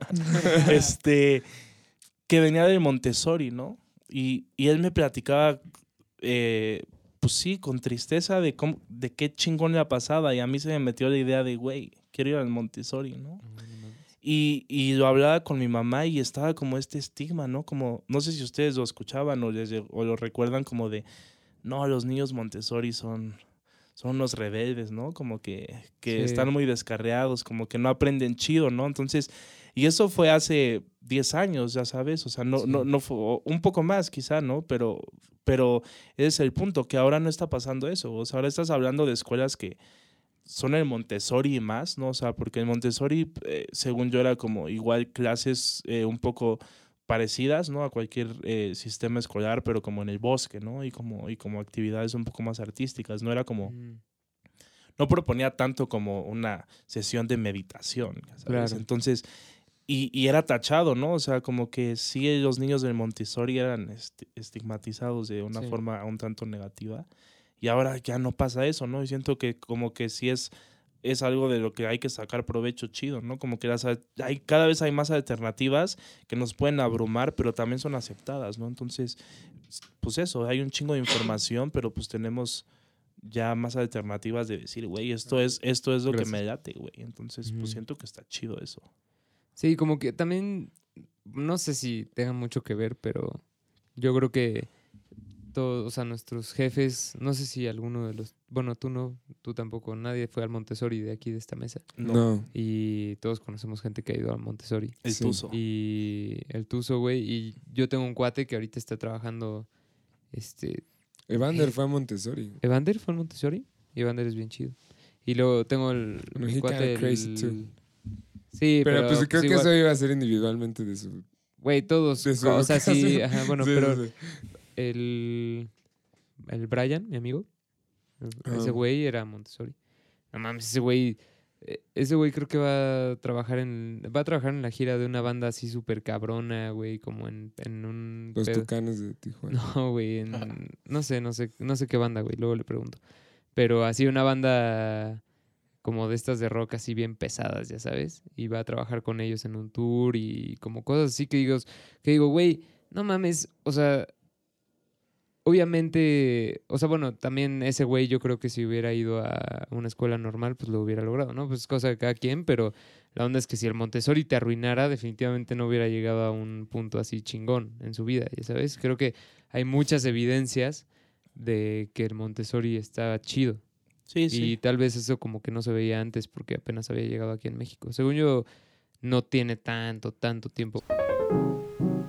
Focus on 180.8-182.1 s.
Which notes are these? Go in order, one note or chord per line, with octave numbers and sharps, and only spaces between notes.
D#5
C#5
C5
A4
C3 D#3 F#3 G#4
C3 D#3 F#3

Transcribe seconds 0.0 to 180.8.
este. Que venía del Montessori, ¿no? Y, y él me platicaba. eh, pues sí, con tristeza de, cómo, de qué chingón le pasaba. Y a mí se me metió la idea de, güey, quiero ir al Montessori, ¿no? Y, y lo hablaba con mi mamá y estaba como este estigma, ¿no? Como, no sé si ustedes lo escuchaban o, les, o lo recuerdan como de, no, los niños Montessori son, son unos rebeldes, ¿no? Como que, que Sí. están muy descarriados, como que no aprenden chido, ¿no? Entonces, y eso fue hace 10 años, ya sabes, o sea, no, Sí. no, no fue, un poco más quizá, ¿no? Pero, pero ese es el punto, que ahora no está pasando eso, o sea, ahora estás hablando de escuelas que son el Montessori y más, ¿no? O sea, porque el Montessori, eh, según yo, era como igual clases eh, un poco parecidas, ¿no? A cualquier eh, sistema escolar, pero como en el bosque, ¿no? Y como, y como actividades un poco más artísticas, no era como, Mm. no proponía tanto como una sesión de meditación, ¿sabes? Claro. Entonces, y, y era tachado, ¿no? O sea, como que sí los niños del Montessori eran este, estigmatizados de una Sí. forma un tanto negativa. Y ahora ya no pasa eso, ¿no? Y siento que como que sí es es algo de lo que hay que sacar provecho chido, ¿no? Como que las, hay, cada vez hay más alternativas que nos pueden abrumar, pero también son aceptadas, ¿no? Entonces, pues eso, hay un chingo de información, pero pues tenemos ya más alternativas de decir, güey, esto es, esto es lo Gracias. que me late, güey. Entonces, pues siento que está chido eso. Sí, como que también, no sé si tenga mucho que ver, pero yo creo que todos, o sea, nuestros jefes, no sé si alguno de los, bueno, tú no, tú tampoco, nadie fue al Montessori de aquí de esta mesa. No. Y todos conocemos gente que ha ido al Montessori. El Sí. tuzo. Y el Tuzo, güey, y yo tengo un cuate que ahorita está trabajando, este, Evander fue a Montessori. Evander fue al Montessori. Y Evander es bien chido. Y luego tengo el, mi cuate, kinda crazy el- too. Sí, Pero, pero, pues creo que igual- eso iba a ser individualmente de su. Güey, todos. de su o sea, sí, ajá, bueno, Sí, pero sí. El. El Brian, mi amigo. Ese Ah. güey era Montessori. No mames, ese güey. eh, Ese güey creo que va a trabajar en. Va a trabajar en la gira de una banda así súper cabrona, güey. Como en, en un. Los pedo- tucanes de Tijuana. No, güey. en- No sé, no sé, no sé qué banda, güey. Luego le pregunto. Pero así una banda como de estas de rock así bien pesadas, ya sabes. Y va a trabajar con ellos en un tour y como cosas así que digo, que digo, güey, no mames, o sea, obviamente, o sea, bueno, también ese güey yo creo que si hubiera ido a una escuela normal, pues lo hubiera logrado, ¿no? Pues es cosa de cada quien, pero la onda es que si el Montessori te arruinara, definitivamente no hubiera llegado a un punto así chingón en su vida, ya sabes. Creo que hay muchas evidencias de que el Montessori está chido. Sí, sí. Y tal vez eso como que no se veía antes porque apenas había llegado aquí en México. Según yo, no tiene tanto, tanto tiempo.